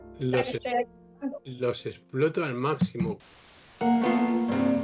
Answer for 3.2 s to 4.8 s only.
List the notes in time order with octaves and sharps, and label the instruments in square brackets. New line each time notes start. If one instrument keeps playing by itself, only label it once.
[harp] A#3 [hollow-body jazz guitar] F#5
[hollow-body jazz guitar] A3 B3 F4
G2 C3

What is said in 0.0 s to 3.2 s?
los, que estoy los exploto al máximo.